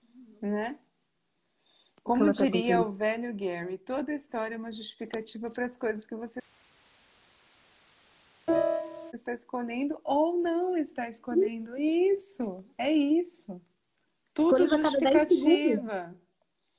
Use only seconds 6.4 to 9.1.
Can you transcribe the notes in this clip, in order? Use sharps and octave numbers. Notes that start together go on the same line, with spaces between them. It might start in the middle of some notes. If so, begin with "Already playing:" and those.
E4 D5 D#5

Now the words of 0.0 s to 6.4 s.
Né? Como diria o velho Gary, toda história é uma justificativa para as coisas que você